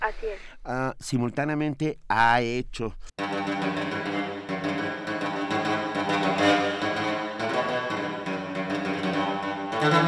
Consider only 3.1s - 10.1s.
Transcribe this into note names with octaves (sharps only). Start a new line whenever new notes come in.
G2
G2
G2
F#2
G2
G#2
G2
F#2
G2
G#2
G#2
G2
G2
G#2
G#2
G2
G2
F#2
G2
G#2
G#2
A2
C3
B2
B2
G#2
G2
F#2
F#2
G2
F#2
G2
F#2
G2
G2
A2
D3
E3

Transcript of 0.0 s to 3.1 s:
Así es. Ah, simultáneamente ha hecho